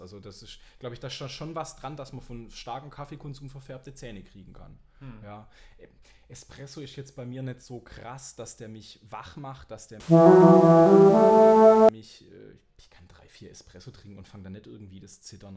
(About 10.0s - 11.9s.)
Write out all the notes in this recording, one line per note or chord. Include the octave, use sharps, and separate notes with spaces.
E3
F#3
E3
E3
G3
A3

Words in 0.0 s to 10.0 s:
Also das ist, glaube ich, da ist schon was dran, dass man von starkem Kaffeekonsum verfärbte Zähne kriegen kann. Hm. Ja. Espresso ist jetzt bei mir nicht so krass, dass der mich wach macht, dass der